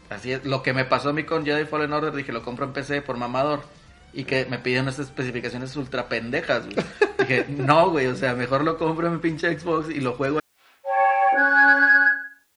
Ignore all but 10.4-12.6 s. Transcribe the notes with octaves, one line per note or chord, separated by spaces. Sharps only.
C#5 G5 A5
C#4 F#6 G#6